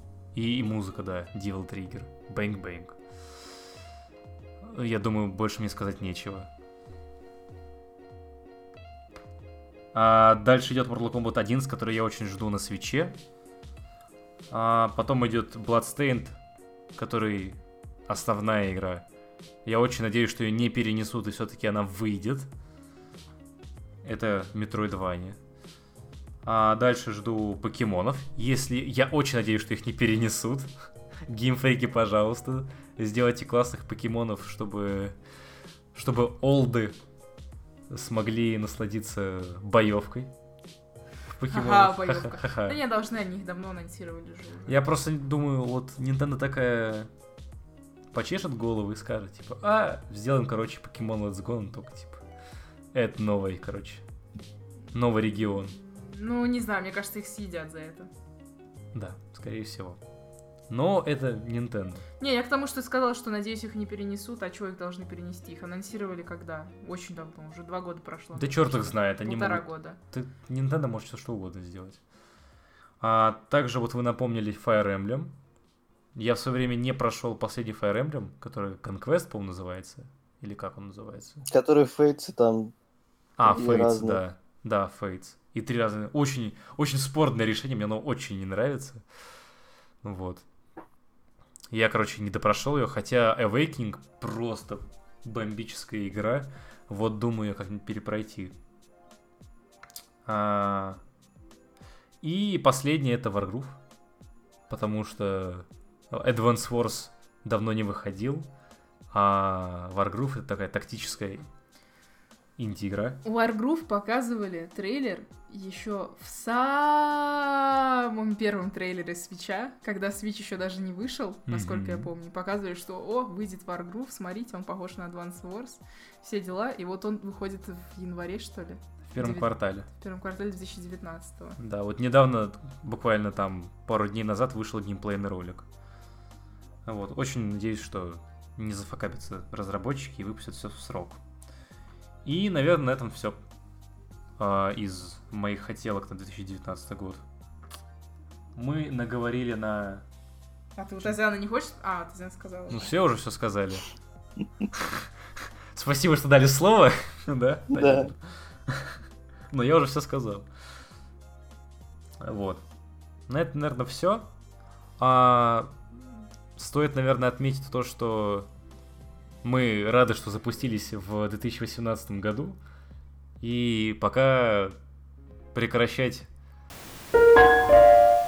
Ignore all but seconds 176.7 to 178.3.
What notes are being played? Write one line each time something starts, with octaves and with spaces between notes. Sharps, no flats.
A#4
F#5 C6 G#6
D5 F5